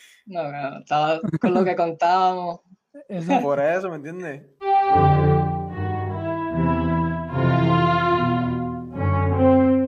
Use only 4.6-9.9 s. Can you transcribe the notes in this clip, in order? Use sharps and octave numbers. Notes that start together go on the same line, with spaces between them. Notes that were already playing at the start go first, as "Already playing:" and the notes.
Already playing: G4
F2 D3
G2 D#3 F#4
E4
E2 C3 E3 E4
F2 C3 E3 F4
E2 B2
F#2 D3 C#4
C4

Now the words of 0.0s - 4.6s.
No, no, estaba con lo que contábamos. Esa- Por eso, ¿me entiendes?